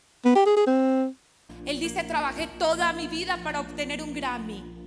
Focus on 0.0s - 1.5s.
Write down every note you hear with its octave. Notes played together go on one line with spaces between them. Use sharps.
B3
G4
G#4
G#4
C4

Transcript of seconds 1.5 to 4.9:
Él dice, trabajé toda mi vida para obtener un Grammy.